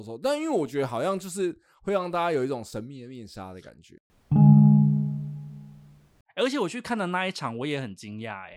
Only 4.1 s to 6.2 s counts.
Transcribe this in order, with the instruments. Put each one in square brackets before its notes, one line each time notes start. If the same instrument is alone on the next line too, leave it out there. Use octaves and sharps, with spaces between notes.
[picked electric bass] D3 G#3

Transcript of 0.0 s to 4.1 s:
但因为我觉得好像就是会让大家有一种神秘的面纱的感觉。